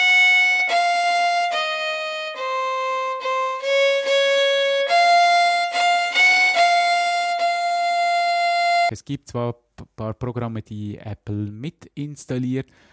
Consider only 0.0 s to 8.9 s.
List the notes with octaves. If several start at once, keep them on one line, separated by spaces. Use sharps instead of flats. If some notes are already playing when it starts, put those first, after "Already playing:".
Already playing: F#5
F5
D#5
C5
C5
C#5
C#5
F5
F5
F#5
F5
F5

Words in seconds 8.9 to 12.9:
Es gibt zwar ein paar Programme, die Apple mit installiert,